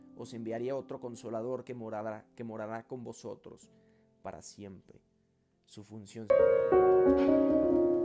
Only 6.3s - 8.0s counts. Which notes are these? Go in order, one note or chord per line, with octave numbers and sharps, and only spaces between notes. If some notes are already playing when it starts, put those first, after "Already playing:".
Already playing: C5 C#5 D#5
A#4
F#4
C#4
D#4
D#4
F4
D#4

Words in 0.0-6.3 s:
os enviaré otro consolador que morará, que morará con vosotros para siempre. Su función